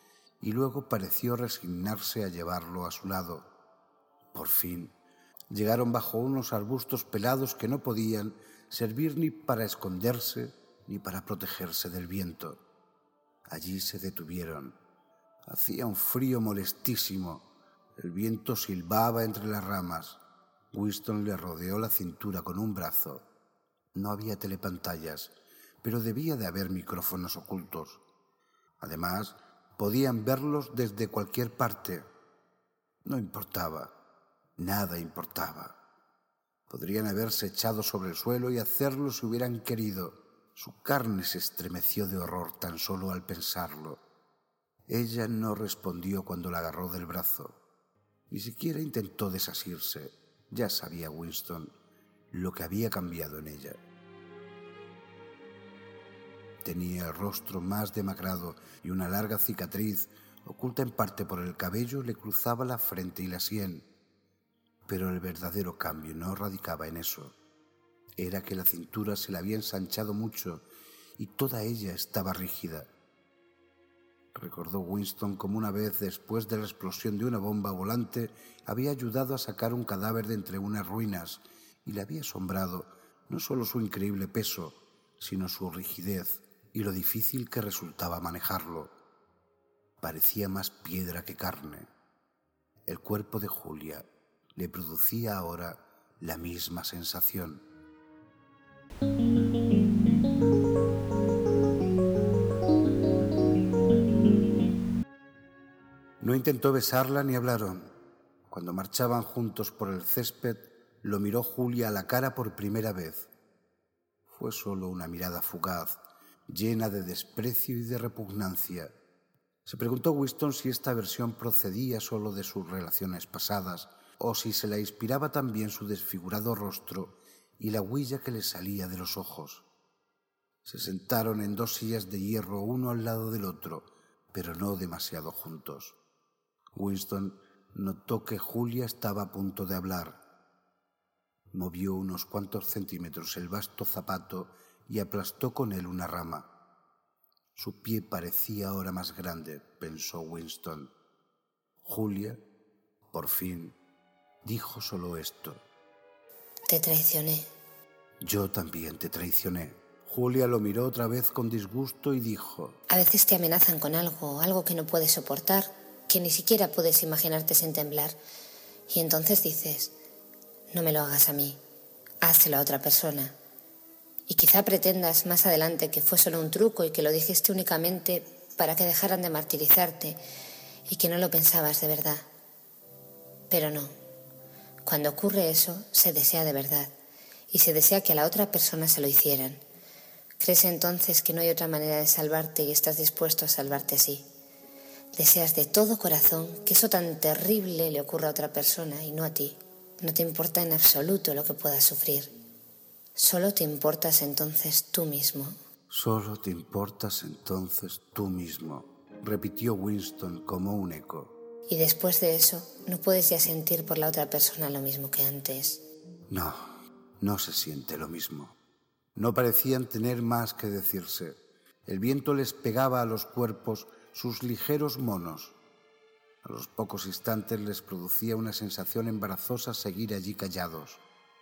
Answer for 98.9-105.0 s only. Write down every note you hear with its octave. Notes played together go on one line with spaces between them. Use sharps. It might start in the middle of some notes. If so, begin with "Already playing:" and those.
G#2 C#4
A#3
G#2 A#3
A#3
F#3 G#3
D#3 A#3
C#4
G#2 A#4
G#4
A#4
G#2 C#5
G#2 A#4
A#4
G#2 G#4
G#4
F#3 F#4
C#5
G#2 G#4
A#4
G#2 C#5
F#4
D#4
G#2 C#4
D#4
G#2
D#4
F#4
F#3
A#4
G#2 A#3
G#3
G#2 G#3
G#3
F#3 A#3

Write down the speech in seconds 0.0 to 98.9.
y luego pareció resignarse a llevarlo a su lado. Por fin, llegaron bajo unos arbustos pelados que no podían servir ni para esconderse ni para protegerse del viento. Allí se detuvieron. Hacía un frío molestísimo. El viento silbaba entre las ramas. Winston le rodeó la cintura con un brazo no había telepantallas, pero debía de haber micrófonos ocultos. Además, podían verlos desde cualquier parte. No importaba. Nada importaba. Podrían haberse echado sobre el suelo y hacerlo si hubieran querido. Su carne se estremeció de horror tan solo al pensarlo. Ella no respondió cuando la agarró del brazo. Ni siquiera intentó desasirse. Ya sabía Winston lo que había cambiado en ella. Tenía el rostro más demacrado y una larga cicatriz, oculta en parte por el cabello, le cruzaba la frente y la sien. Pero el verdadero cambio no radicaba en eso. Era que la cintura se le había ensanchado mucho y toda ella estaba rígida. Recordó Winston como una vez después de la explosión de una bomba volante había ayudado a sacar un cadáver de entre unas ruinas y le había asombrado no solo su increíble peso, sino su rigidez y lo difícil que resultaba manejarlo. Parecía más piedra que carne. El cuerpo de Julia le producía ahora la misma sensación.